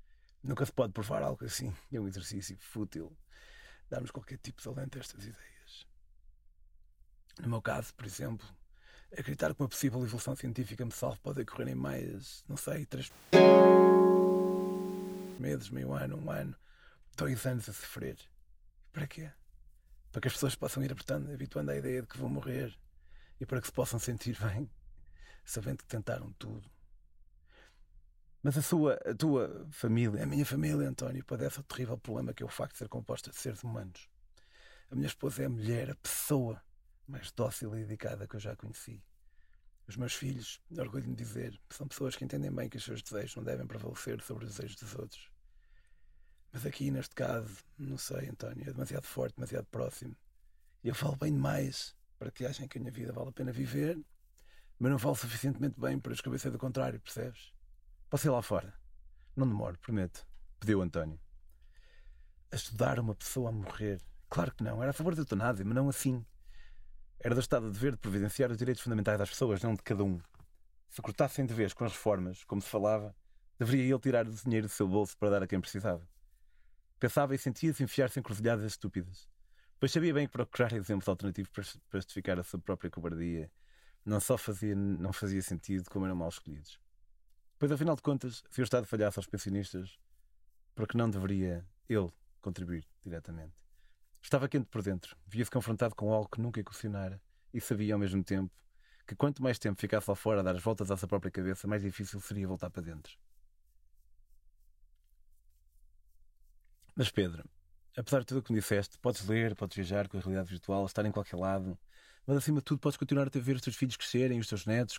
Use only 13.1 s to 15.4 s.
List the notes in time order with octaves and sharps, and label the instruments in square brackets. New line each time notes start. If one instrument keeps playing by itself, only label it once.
[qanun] F#3 G#3 C#4 G#5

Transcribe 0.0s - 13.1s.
Nunca se pode provar algo assim. É um exercício fútil. Darmos qualquer tipo de alento a estas ideias. No meu caso, por exemplo, acreditar que uma possível evolução científica me salve pode ocorrer em mais, não sei, três